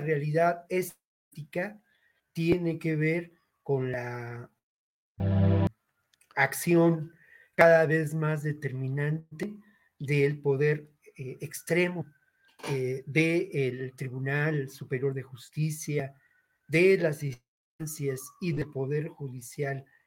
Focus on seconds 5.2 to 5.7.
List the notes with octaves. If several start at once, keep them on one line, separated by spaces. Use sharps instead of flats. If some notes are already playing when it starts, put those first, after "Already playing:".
Already playing: G2 E3 G3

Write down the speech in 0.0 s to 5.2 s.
realidad ética tiene que ver con la